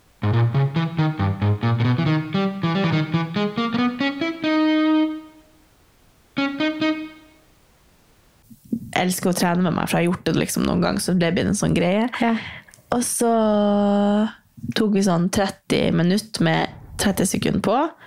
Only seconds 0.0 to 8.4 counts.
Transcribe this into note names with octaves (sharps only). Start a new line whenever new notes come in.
G#2
A#2
C#3
E3
D#3
G2
G#2
A#2
A#2
B2
E3
D#3
G3
E3
G3
E3
D#3
E3
G#3
A#3
A#3
B3
C#4
E4
D#4
C#4
D#4
D#4